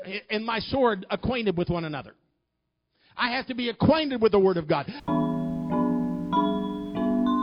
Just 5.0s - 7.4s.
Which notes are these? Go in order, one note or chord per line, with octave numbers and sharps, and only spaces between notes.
E3 G3 B3 D4 B5
F3 B3 D4
G3 D4 B5
G3 B3 D4
C6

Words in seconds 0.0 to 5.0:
in my sword acquainted with one another. I have to be acquainted with the Word of God.